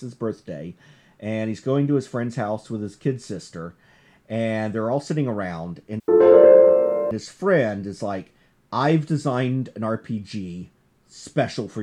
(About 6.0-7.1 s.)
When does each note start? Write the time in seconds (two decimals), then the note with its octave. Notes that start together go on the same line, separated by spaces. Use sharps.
6.08 F4 A4
6.20 A4 C5
6.32 A#4 D5
6.44 A4 C5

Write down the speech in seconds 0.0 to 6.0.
his birthday, and he's going to his friend's house with his kid sister, and they're all sitting around. And